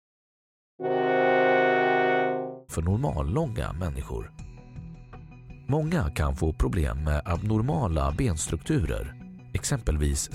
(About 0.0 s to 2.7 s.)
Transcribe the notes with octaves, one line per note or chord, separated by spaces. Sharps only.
C3 D#3 C4 F#4